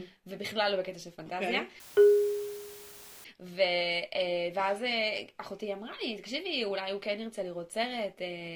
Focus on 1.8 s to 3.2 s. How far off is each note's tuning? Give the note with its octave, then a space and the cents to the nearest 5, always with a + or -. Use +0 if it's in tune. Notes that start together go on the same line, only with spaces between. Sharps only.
G#4 -15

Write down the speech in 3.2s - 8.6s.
ו, אה, ואז אה, אחותי אמרה לי, תקשיבי, אולי הוא כן ירצה לראות סרט, אה,